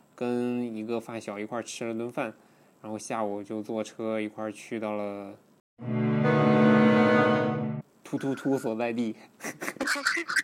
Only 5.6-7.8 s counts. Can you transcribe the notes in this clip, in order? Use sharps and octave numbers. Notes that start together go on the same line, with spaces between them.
B2 D3 A3
A2 D#3 B3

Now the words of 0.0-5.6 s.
跟一个发小一块吃了顿饭，然后下午就坐车一块去到了